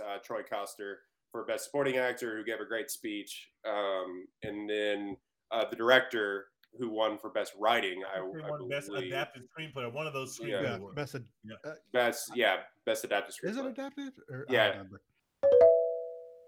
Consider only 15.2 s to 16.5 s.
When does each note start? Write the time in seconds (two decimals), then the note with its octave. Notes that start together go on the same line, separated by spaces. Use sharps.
15.43 C#5
15.52 B4
15.61 E5